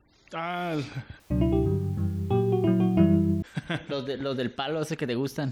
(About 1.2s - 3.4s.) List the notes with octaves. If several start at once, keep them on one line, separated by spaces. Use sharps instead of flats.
C#2 B2 F#3 D4
E4
G4
G2 D3 F#3
F#2 E3 G3
A#2 F#3 G4
F#4
A#2 F#3 E4
F#4
F#2 E3 G3 E4